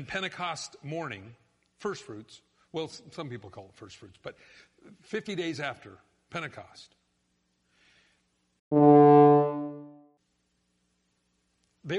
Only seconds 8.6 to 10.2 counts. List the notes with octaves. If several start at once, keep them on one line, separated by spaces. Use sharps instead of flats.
D3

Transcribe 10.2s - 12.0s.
They